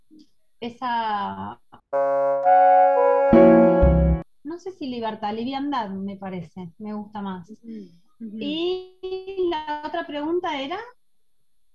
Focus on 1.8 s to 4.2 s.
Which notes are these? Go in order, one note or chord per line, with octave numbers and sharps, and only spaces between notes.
C#3
C#4 F#5
B4
F3 A#3 E4 F#4 C#5
C2 E3